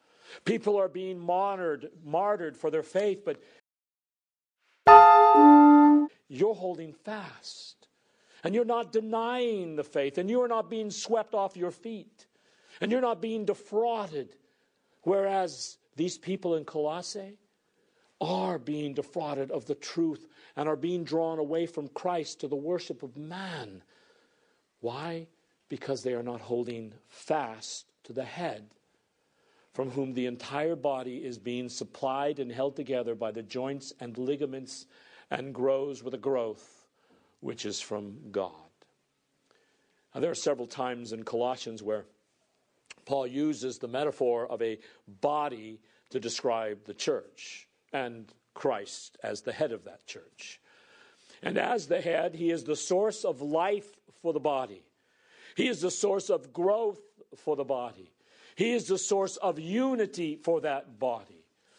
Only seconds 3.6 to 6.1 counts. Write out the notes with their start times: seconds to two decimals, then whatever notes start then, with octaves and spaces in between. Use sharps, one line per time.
4.87 G#4 F5 A5 D#6
5.36 D4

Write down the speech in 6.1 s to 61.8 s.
you're holding fast and you're not denying the faith, and you're not being swept off your feet, and you're not being defrauded. Whereas these people in Colossae are being defrauded of the truth and are being drawn away from Christ to the worship of man. Why? Because they are not holding fast to the head, from whom the entire body is being supplied and held together by the joints and ligaments and grows with a growth which is from God. Now, there are several times in Colossians where Paul uses the metaphor of a body to describe the church and Christ as the head of that church. And as the head, he is the source of life for the body. He is the source of growth for the body. He is the source of unity for that body.